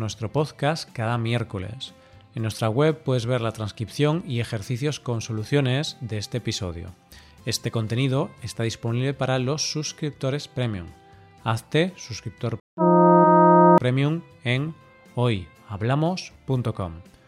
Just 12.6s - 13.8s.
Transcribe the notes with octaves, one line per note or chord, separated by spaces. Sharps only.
F3 D#4
F3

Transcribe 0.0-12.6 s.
nuestro podcast cada miércoles. En nuestra web puedes ver la transcripción y ejercicios con soluciones de este episodio. Este contenido está disponible para los suscriptores premium. Hazte suscriptor